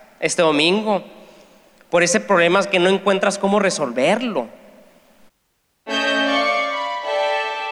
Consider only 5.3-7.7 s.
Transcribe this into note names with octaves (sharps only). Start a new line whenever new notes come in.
A3 C#4 D#5 E5 G6
D5 F5 C#6 C#7
B5
A4 D5 E5 G5